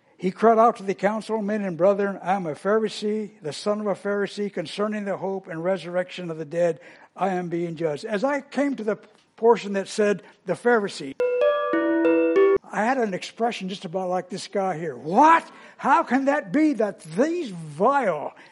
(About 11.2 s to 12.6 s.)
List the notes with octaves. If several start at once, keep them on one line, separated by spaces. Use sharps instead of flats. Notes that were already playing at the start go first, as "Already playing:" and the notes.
Already playing: B4
D5
E4
B4
G4